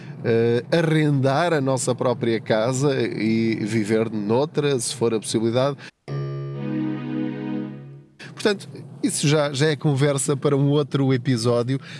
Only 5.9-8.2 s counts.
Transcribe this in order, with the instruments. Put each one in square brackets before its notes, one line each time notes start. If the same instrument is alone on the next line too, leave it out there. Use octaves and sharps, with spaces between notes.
[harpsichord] C#2
[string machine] G#3 B3 D#4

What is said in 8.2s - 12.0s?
Portanto, isso já, já é conversa para um outro episódio.